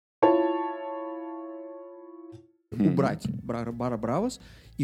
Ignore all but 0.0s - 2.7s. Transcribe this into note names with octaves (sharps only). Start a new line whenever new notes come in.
E4 F4 C#5 A5